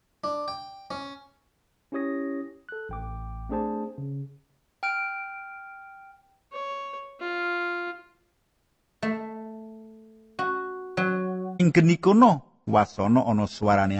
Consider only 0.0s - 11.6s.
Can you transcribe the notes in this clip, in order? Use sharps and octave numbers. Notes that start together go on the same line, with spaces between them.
D4
G5
C#4
C#4 E4 G4 C#5 D#6 A#6
A4 F#6
A1 G5 D6
A3 C4 D4 G#4 C5 A5
C#3
G5 F6 D7
C#5
F4
A3
F#4
F#3